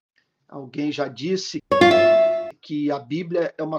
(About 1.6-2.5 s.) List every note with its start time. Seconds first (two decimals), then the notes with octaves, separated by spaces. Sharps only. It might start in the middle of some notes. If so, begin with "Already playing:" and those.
1.72 C#5
1.81 F4
1.91 E5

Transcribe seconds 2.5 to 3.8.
que a Bíblia é uma